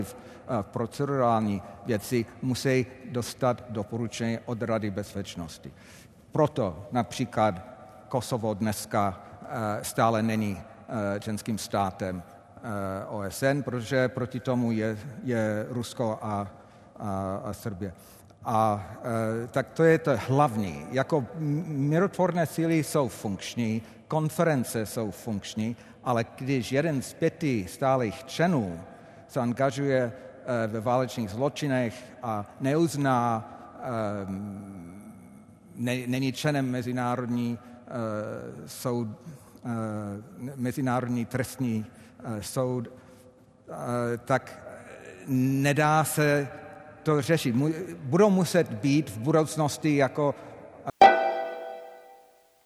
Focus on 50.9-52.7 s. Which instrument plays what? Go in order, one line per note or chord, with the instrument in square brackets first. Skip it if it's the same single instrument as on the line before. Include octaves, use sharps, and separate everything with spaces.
[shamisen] B4 E5 G5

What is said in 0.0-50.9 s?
v Eh, procedurální věci musí dostat doporučení od Rady bezpečnosti. Proto například Kosovo dneska eh, stále není eh, členským státem OSN, protože proti tomu je, je Rusko a, a, a Srbě. A e, tak to je to hlavní. Jako mirotvorné síly jsou funkční, konference jsou funkční, ale když jeden z pěti stálých členů se angažuje Eh, ve válečných zločinech a neuzná, eh, ne, není členem mezinárodní eh, soud, mezinárodní trestní soud, tak nedá se to řešit. Budou muset být v budoucnosti jako